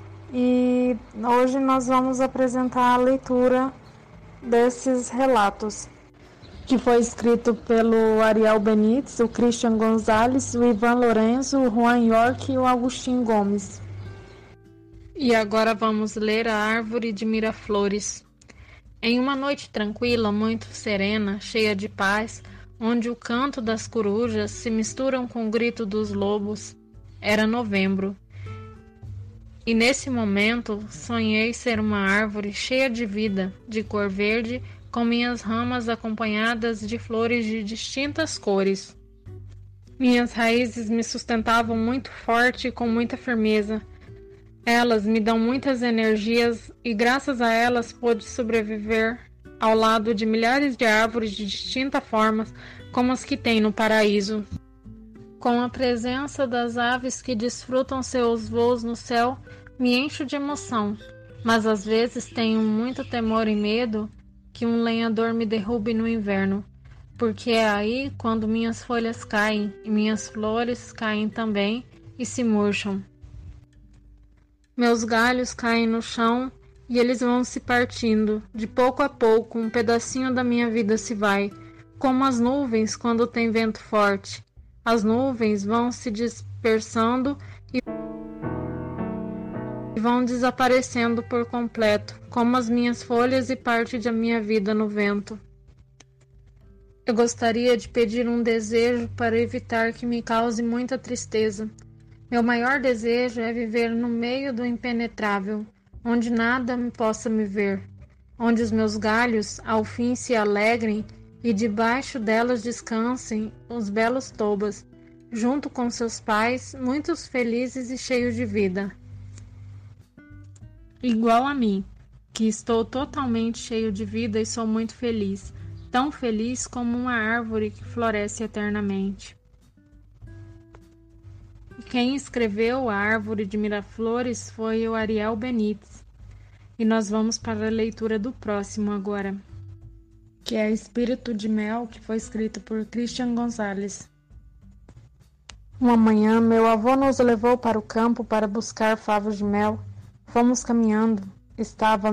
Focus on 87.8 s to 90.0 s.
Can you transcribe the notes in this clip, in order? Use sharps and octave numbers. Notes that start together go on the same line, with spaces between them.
D#3 A3 E4
E2 B2 A3 D#4
D#3 F#3 A3
B2 A3 D#4